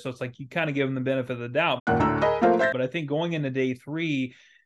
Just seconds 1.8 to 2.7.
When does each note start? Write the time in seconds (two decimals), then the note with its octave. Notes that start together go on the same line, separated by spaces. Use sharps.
1.87 F#1 D#2 A#2 F#5 F#6
1.99 D2 A2 D3 A#5 E6
2.21 G#4 A#4 D#5 B5
2.41 F3 A3 A#3 F4 A#4 C5
2.59 C5 E5 G6 A6 A#6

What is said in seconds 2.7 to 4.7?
But I think going into day three,